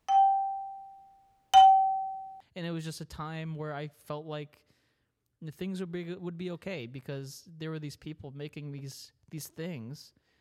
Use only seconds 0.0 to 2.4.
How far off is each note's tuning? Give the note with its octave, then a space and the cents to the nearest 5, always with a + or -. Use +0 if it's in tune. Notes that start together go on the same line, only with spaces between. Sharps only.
G5 -5
G5 -30